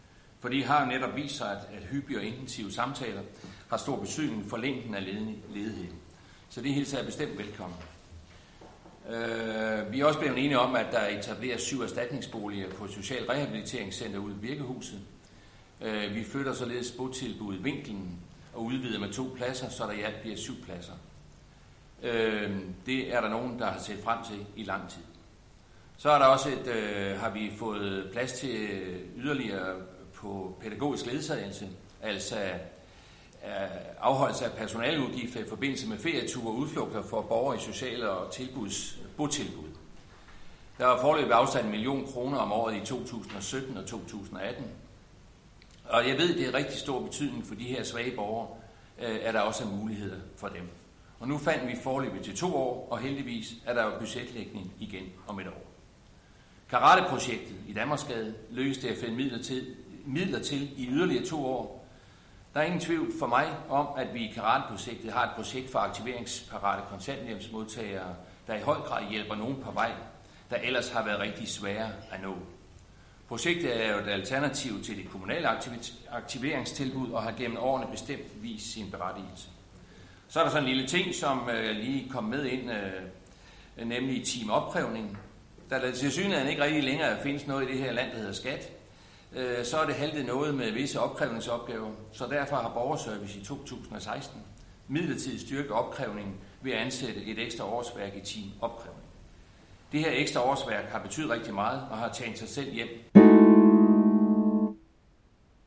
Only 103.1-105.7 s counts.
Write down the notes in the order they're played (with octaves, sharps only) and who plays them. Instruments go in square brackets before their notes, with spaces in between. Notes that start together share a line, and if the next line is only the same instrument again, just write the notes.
[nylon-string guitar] G#3 A3 D#4 E4 F#4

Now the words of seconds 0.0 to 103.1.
For de har netop vist sig, at, at hyppige og intensive samtaler har stor betydning for længden af ledighed. Så det hilser jeg bestemt velkommen. Øh, vi er også blevet enige om, at der etableres syv erstatningsboliger på Social Rehabiliteringscenter ude i Virkehuset. Øh, vi flytter således botilbuddet Vinklen og udvider med to pladser, så der i alt bliver syv pladser. Øh, det er der nogen, der har set frem til i lang tid. Så er der også et, øh, har vi fået plads til yderligere på pædagogisk ledsagelse, altså Øh, afholdelse af personaludgifter i forbindelse med ferieture og udflugter for borgere i sociale og tilbuds, botilbud. Der var forløbet afsat en million kroner om året i 2017 og 2018. Og jeg ved, det er rigtig stor betydning for de her svage borgere, øh, at der også er muligheder for dem. Og nu fandt vi forløbet til to år, og heldigvis er der jo budgetlægning igen om et år. Karateprojektet i Danmarksgade lykkedes det at finde midler til, midler til i yderligere to år, der er ingen tvivl for mig om, at vi i Karateprojektet har et projekt for aktiveringsparate kontanthjælpsmodtagere, der i høj grad hjælper nogen på vej, der ellers har været rigtig svære at nå. Projektet er jo et alternativ til det kommunale aktiveringstilbud og har gennem årene bestemt vist sin berettigelse. Så er der sådan en lille ting, som øh, lige kom med ind, øh, nemlig teamopkrævning. Der til synligheden ikke rigtig længere findes noget i det her land, der hedder skat. Øh, så er det haltet noget med visse opkrævningsopgaver, så derfor har Borgerservice i 2016 midlertidigt styrket opkrævningen ved at ansætte et ekstra årsværk i team opkrævning. Det her ekstra årsværk har betydet rigtig meget og har taget sig selv hjem